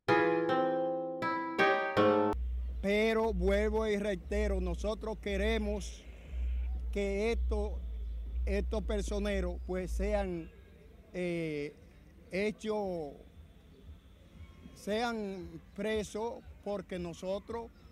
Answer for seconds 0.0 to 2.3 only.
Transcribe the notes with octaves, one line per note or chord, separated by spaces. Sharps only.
E3 F4 G#4
C4
E4
D#4 G4 C#5
G#2 A3